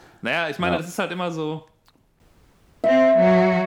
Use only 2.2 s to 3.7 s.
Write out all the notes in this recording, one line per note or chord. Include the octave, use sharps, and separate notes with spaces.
C4 E5
F#3 F#4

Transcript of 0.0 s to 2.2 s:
Naja, ich meine, ja. das ist halt immer so,